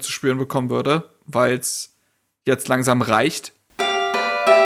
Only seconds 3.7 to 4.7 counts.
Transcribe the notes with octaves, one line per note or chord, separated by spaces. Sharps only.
G4 F5
B4 D5
G4 E5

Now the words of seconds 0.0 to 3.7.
zu spüren bekommen würde, weil es jetzt langsam reicht.